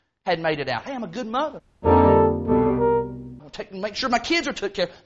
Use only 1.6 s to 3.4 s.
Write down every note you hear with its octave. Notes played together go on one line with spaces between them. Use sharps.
F2 D3 G3 A#3 D#4 A4
C2 B2 G3 A4
A#4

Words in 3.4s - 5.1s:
I'll take, make sure my kids are took care of.